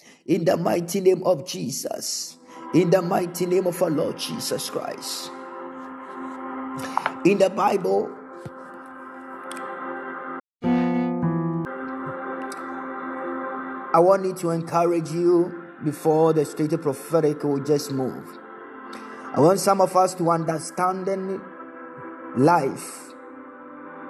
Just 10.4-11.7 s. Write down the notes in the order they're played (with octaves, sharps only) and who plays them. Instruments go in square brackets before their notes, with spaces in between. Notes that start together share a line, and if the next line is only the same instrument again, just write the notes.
[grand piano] F3 [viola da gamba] B3
[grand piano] E3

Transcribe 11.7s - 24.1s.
I want me to encourage you before the stated prophetic will just move. I want some of us to understand life,